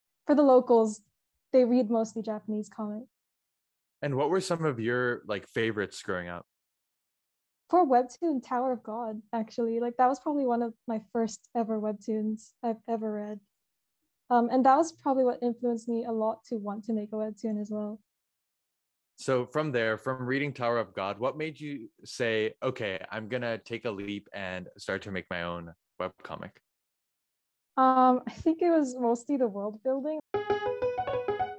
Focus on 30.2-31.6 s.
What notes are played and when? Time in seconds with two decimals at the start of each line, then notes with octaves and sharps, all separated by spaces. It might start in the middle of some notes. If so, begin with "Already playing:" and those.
30.34 G#4
30.50 G#4
30.66 B4
30.82 B4
30.98 F#5
31.07 C#5
31.13 B4
31.28 G#4
31.39 F#5